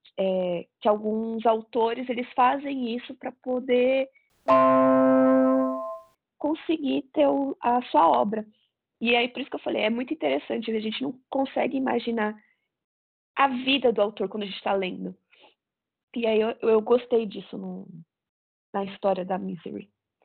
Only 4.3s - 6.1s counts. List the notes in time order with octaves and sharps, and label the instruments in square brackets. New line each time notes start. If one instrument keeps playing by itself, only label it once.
[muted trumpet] C4 [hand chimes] E5 A5 C6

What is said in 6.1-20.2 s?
conseguir ter o, a sua obra. E aí, por isso que eu falei, é muito interessante, a gente não consegue imaginar a vida do autor quando a gente está lendo. E aí eu, eu gostei disso no, na história da Misery.